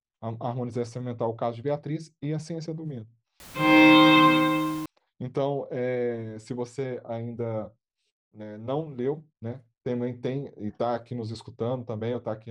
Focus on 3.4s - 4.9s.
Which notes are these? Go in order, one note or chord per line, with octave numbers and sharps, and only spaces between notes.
D#3 C5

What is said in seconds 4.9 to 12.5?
Então, eh, se você ainda né, não leu, né, também tem, e está aqui nos escutando também, ou está aqui